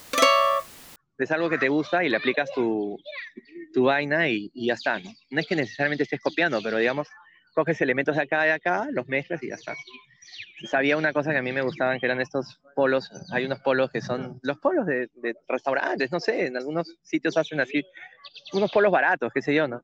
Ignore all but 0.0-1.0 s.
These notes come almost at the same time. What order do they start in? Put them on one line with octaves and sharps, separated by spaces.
D5 E5 C#5